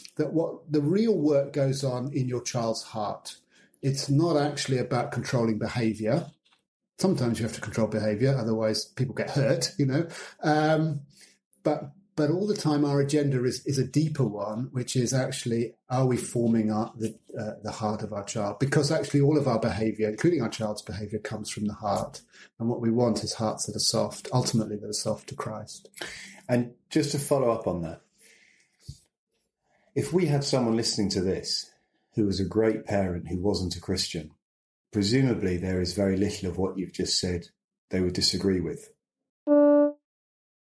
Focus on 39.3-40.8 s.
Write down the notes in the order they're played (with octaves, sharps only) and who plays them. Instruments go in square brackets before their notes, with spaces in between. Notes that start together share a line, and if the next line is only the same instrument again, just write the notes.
[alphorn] D4